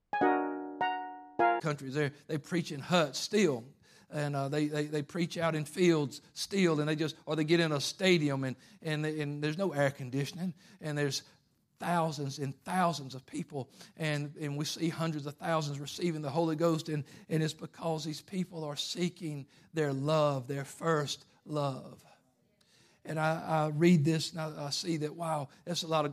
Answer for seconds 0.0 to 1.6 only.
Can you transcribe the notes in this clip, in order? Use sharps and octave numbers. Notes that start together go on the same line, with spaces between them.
G#5
D4 F#4 A#4 D#5 F#5
F#5 A#5
F4 A#4 F5 G#5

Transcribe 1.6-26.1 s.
countries. They they preach in huts still, and uh, they, they they preach out in fields still, and they just or they get in a stadium and and and there's no air conditioning, and there's thousands and thousands of people, and, and we see hundreds of thousands receiving the Holy Ghost, and, and it's because these people are seeking their love, their first love. And I, I read this and I, I, see that, wow, that's a lot of